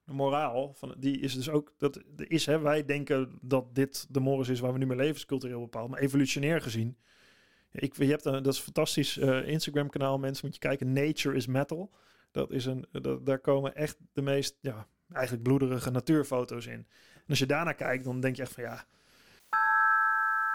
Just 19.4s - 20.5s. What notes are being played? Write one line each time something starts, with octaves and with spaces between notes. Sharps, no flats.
A5 E6 G6 G#6